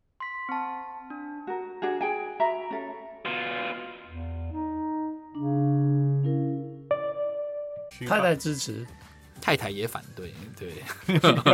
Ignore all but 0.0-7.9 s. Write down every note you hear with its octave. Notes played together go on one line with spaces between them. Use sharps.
C6 B6
C4 A5
D4
F#4 A#4
D4 F#4 G#4
G#4 G5 G#5
F#4 E5 A#5 B5
C#4 A4
B2 F4
E2
D#4
C#3 D4
C#4 E4 A#4
D5